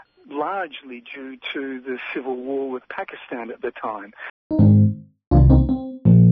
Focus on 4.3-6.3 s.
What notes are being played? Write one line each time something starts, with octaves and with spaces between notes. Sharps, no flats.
D#4
G#2 D#3 G#3 C4 D4
C2 C3 D#3 A#3 D4 F4
C4 D#4
C4
A#2 F3 A#3